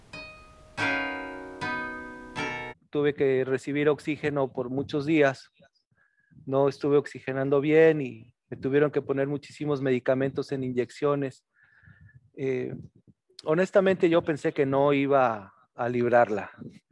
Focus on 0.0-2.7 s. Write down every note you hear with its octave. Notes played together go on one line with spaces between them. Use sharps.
D#5
C#4 D#4 F#4 A#4 B4 F5
B3 D#4
B2 A4 A#4 A#5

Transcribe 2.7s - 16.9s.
tuve que recibir oxígeno por muchos días. No estuve oxigenando bien y me tuvieron que poner muchísimos medicamentos en inyecciones. Eh, honestamente yo pensé que no iba a librarla.